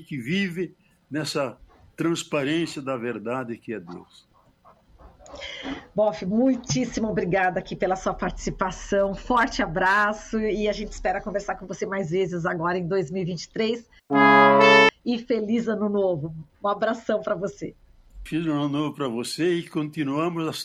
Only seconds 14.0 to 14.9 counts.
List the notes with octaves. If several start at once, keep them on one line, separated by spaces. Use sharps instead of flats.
C#3 G#3 C#4 E4 G#4
A4